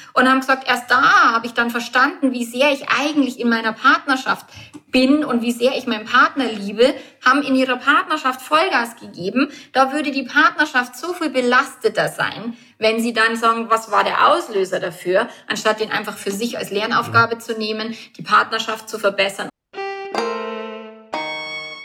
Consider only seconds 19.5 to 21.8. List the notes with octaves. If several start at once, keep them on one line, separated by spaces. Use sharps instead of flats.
G4
A3 A#4 C5
D#3 C#6